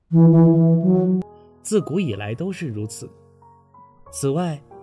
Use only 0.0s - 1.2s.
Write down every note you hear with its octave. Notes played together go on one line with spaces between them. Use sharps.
E3
E3
E3
F#3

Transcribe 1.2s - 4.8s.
自古以来都是如此。此外，